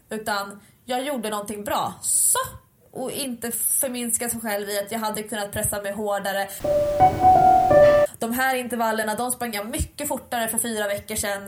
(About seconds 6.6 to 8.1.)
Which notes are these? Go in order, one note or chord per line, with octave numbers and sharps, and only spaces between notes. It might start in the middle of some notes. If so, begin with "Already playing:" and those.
D5
F#5
F#5
F5
D5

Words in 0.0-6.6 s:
Utan jag gjorde någonting bra. Så! Och inte förminska sig själv i att jag hade kunnat pressa mig hårdare.